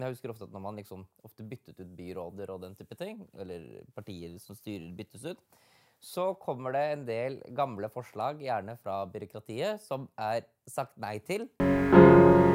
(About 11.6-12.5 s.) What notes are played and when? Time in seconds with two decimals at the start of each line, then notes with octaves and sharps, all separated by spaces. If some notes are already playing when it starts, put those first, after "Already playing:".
Already playing: F#2 C#3
11.93 F#2 C#3 F3 G#3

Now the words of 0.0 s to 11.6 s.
Men jeg husker ofte at når man liksom ofte byttet ut byråder og den type ting, eller partier som styrer byttes ut, så kommer det en del gamle forslag, gjerne fra byråkratiet, som er sagt nei til,